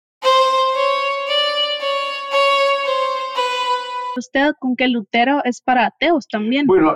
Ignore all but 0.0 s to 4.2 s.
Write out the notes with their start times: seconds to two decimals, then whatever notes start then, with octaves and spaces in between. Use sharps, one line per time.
0.23 C5
0.75 C#5
1.28 D5
1.80 C#5
2.32 C#5
2.85 C5
3.36 B4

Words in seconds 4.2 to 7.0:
usted con que Lutero es para ateos también? Bueno,